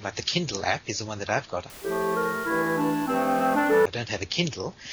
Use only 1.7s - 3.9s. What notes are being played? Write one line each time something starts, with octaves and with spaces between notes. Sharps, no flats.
A2 F3 A3 G4
A#4
G2 E3 A3 E4
D4
G2 F3 A3 C4
C4
C4
D4
E3 G3 A4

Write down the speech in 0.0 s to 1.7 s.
Like the Kindle app is the one that I've got.